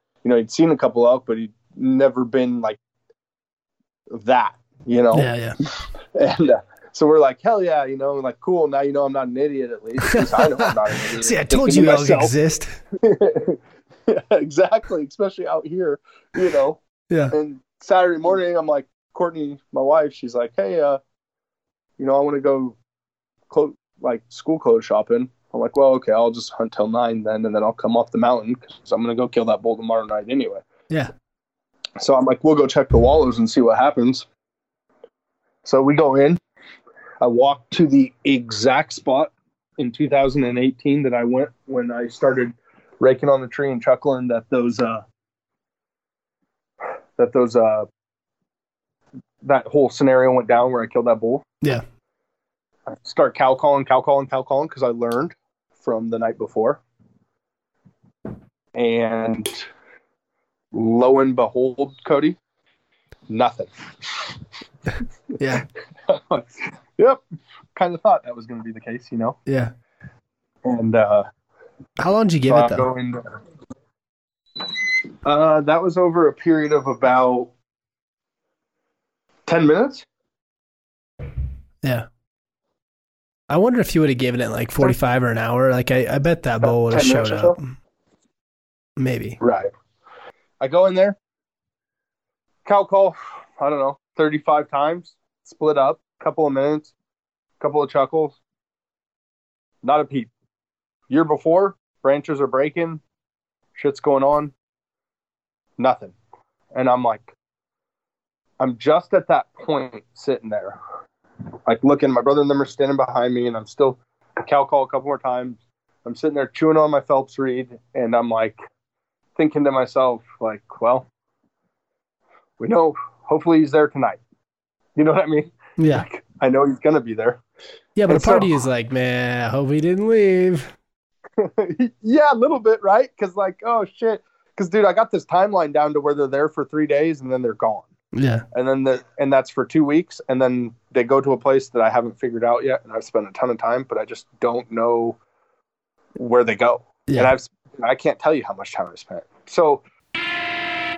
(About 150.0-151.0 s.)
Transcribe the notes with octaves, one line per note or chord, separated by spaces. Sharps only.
E4 F4